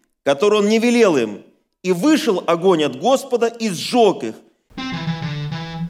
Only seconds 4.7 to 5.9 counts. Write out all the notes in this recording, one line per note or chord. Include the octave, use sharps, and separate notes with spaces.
C4
E3
E3
D3
E3